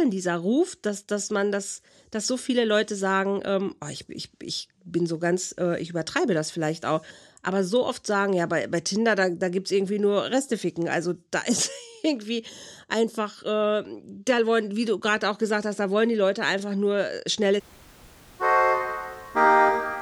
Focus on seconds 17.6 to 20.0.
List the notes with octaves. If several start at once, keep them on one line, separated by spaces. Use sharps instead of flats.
F#4 A4 C5 D#5
A#3 D#4 G4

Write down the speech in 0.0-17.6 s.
denn dieser Ruf, dass, dass man das, dass so viele Leute sagen, ähm, oh, ich, ich, ich bin so ganz, äh, ich übertreibe das vielleicht auch, aber so oft sagen, ja, bei, bei Tinder, da, da gibt's irgendwie nur Resteficken. Also da ist irgendwie einfach, äh, da wollen, wie du gerade auch gesagt hast, da wollen die Leute einfach nur schnelle